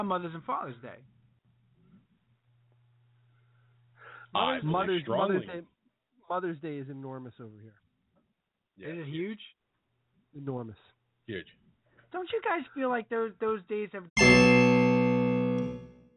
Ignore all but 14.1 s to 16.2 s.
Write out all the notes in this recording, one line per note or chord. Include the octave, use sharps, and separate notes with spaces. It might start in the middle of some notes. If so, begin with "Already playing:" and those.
B1 A5 C6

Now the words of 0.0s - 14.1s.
Mother's and Father's Day. I believe Mother's. Mother's Day Mother's Day is enormous over here. Yeah, Is it huge? Enormous. Huge. Don't you guys feel like those those days have